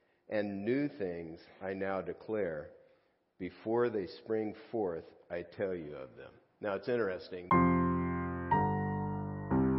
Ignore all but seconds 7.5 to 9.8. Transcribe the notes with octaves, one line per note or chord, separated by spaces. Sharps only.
F2 C3 F3 C6
G1 G2 D3 A#5
C2 C3 G3